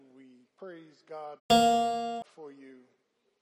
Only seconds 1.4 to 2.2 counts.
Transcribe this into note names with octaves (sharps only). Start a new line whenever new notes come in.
A#3